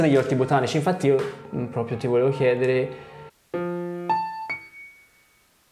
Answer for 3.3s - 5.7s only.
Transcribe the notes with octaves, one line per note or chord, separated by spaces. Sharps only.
F3
A5
C#7